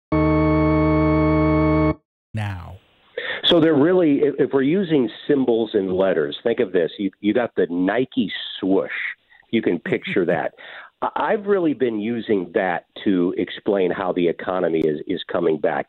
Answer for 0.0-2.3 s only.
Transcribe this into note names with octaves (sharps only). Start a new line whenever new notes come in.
D#2 D#4 A4 C#6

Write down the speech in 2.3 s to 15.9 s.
now? So they're really, if we're using symbols and letters, think of this: you you got the Nike swoosh. You can picture that. I've really been using that to explain how the economy is is coming back.